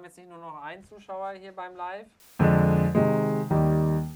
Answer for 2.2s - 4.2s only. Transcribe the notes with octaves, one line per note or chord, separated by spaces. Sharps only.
F2 D3 G#3
C3 D#3 G#3
D#2 D#3 G3 A#3